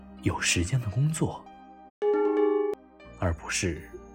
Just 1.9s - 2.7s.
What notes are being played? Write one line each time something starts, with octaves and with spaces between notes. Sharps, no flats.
G#4
D#4
G4
G#4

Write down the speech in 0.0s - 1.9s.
有时间的工作，